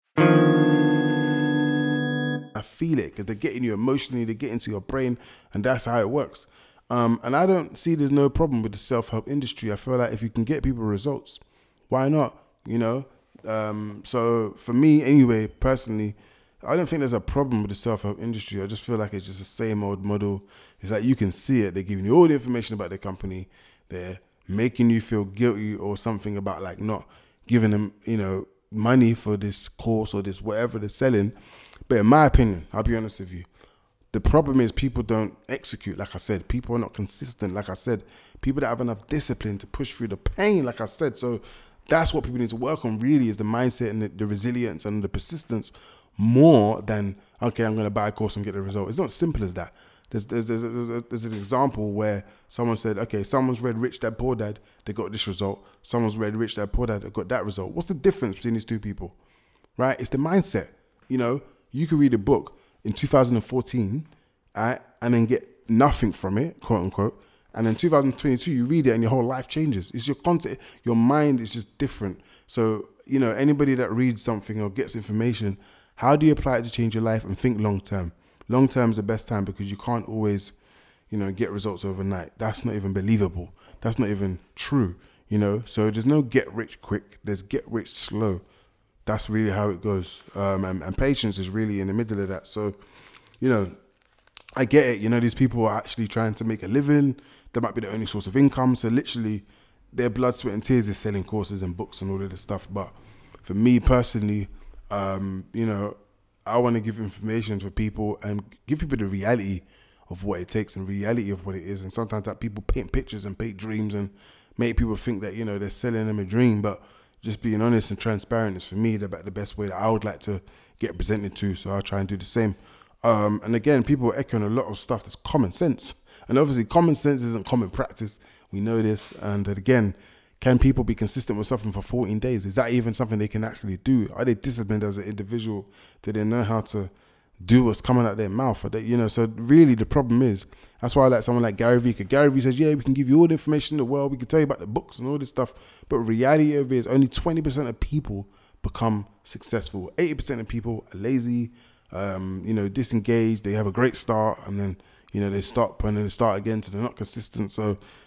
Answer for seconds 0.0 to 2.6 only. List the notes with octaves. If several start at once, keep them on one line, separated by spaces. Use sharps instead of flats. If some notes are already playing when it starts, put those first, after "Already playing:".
D3 D#3 F3 B3 D4 G#6